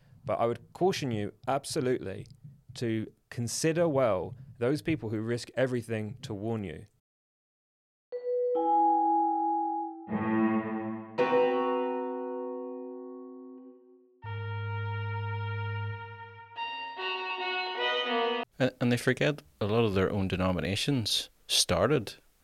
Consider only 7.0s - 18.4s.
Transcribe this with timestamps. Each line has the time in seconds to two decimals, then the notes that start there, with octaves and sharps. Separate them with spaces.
8.12 B4
8.55 E4 G5 G#5
10.10 A2
11.18 C4 F#4 B4 A#5
14.24 G#2 A#4
16.56 A#5
16.97 F#4 A#5
17.40 F#4
17.77 B4 D#5
18.06 A#3 B3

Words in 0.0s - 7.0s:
But I would caution you absolutely to consider well those people who risk everything to warn you.